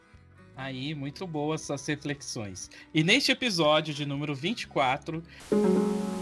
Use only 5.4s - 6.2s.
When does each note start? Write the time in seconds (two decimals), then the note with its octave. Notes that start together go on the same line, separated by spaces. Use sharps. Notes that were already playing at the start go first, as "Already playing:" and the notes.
5.52 G#3
5.64 F#3
5.76 G#3